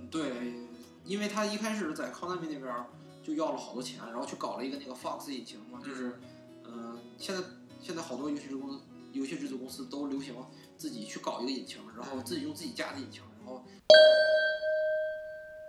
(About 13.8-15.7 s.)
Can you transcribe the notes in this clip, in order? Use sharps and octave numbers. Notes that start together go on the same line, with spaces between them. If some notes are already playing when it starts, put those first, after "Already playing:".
D#5 G6